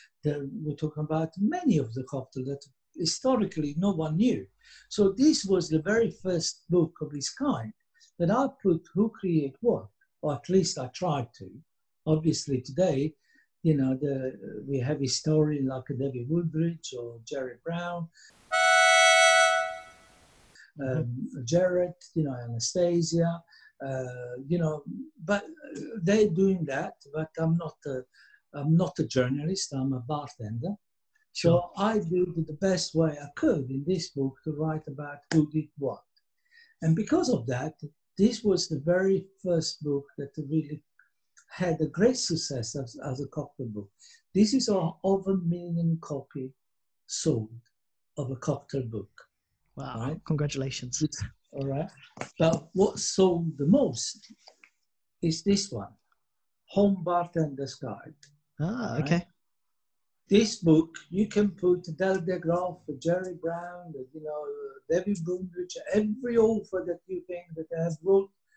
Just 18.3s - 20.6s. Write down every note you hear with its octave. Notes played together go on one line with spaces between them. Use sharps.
E5 F#5